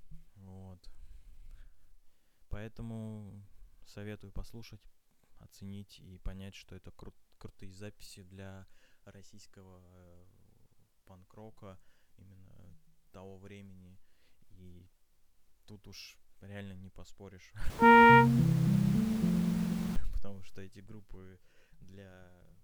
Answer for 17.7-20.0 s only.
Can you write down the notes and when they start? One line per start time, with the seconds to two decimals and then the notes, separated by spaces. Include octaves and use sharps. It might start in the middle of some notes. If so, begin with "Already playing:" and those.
17.82 A#3 A#4
18.09 C3
18.39 E3
18.67 G3
18.95 A3
19.22 F3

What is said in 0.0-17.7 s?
Вот. Поэтому советую послушать, оценить и понять, что это кру- крутые записи для российского э, панк-рока именно того времени. И тут уж реально не поспоришь,